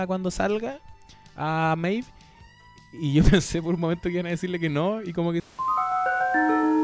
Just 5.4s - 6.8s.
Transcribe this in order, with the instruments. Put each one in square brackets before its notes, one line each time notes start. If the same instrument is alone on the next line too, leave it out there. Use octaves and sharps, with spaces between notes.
[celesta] C6
D#6
[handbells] F#5 [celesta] E6
[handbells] F#5 [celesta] E6
[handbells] C5 [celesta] F#6
[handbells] F#5 [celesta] G6
[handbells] D#4 [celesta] A6
[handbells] A4 [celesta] E6
[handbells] D#4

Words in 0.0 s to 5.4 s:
cuando salga a Maeve? Y yo pensé por un momento que iban a decirle que no y como que